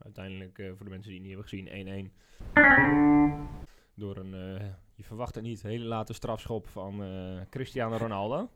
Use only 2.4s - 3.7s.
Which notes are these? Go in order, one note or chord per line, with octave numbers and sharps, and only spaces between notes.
D4
C#4
C4
C#3
D3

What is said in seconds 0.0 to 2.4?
Uiteindelijk, eh, voor de mensen die het niet hebben gezien, 1-1.